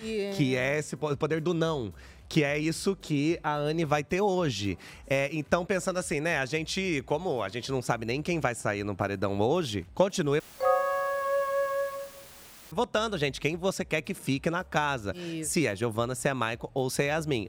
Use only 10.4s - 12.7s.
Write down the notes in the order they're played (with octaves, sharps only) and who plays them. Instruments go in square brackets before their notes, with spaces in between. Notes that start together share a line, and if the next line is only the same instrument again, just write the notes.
[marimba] C5 F#5 D#6 [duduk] C#5